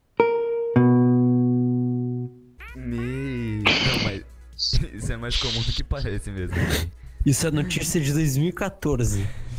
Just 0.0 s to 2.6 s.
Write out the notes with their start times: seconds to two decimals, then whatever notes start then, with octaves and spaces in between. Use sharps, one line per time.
0.20 A#4
0.76 B2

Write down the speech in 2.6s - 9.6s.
Me... Não, mas. Isso é mais comum do que parece mesmo. Isso é notícia de 2014.